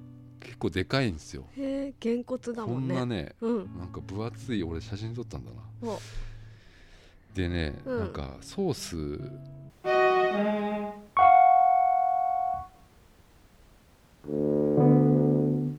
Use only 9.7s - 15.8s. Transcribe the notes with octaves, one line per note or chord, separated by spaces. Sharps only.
F#4 D#5
G#3
F5 F#5 C#6
D2
D3 B3